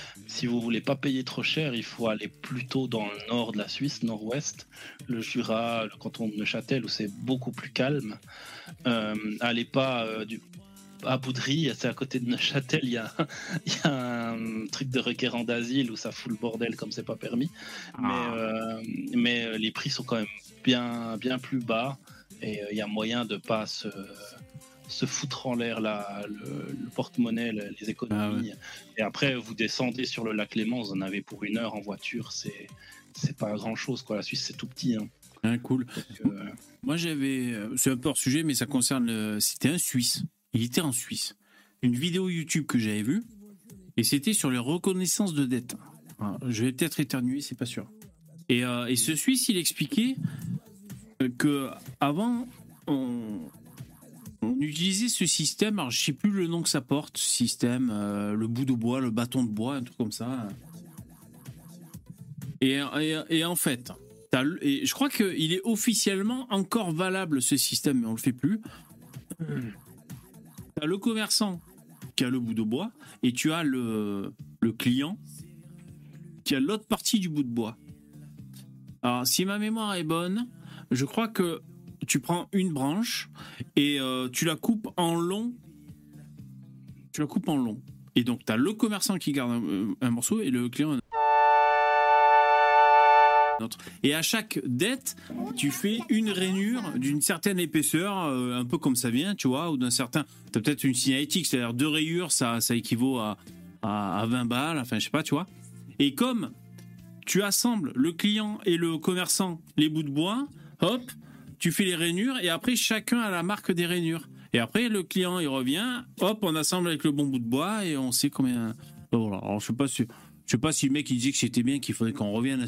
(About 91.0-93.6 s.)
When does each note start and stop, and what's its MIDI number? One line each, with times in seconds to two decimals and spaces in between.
91.15 93.56 69
91.15 93.56 74
91.15 93.56 78
91.15 93.56 81